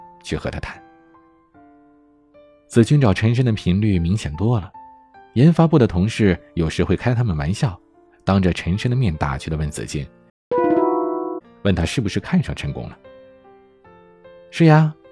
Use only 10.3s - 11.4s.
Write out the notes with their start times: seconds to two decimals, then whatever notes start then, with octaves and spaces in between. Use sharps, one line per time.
10.52 B4
10.58 F4
10.64 D#4
10.70 E4
10.77 F#4